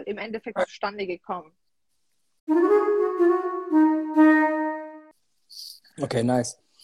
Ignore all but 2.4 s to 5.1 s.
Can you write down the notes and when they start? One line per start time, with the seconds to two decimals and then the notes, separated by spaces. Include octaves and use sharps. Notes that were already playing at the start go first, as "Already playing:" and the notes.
2.48 D#4
2.55 F4
2.61 F#4
2.69 G#4
2.98 F#4
3.18 F4
3.28 F#4
3.71 D#4
4.15 D#4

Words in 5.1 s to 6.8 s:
Okay, nice.